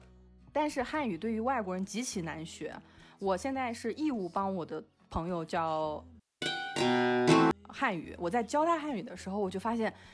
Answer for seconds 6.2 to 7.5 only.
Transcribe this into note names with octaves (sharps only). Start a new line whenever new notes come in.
F#5 G5
B2 G5 A#5
E3 A3 C4 F#4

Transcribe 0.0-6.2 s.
但是汉语对于外国人极其难学，我现在是义务帮我的朋友教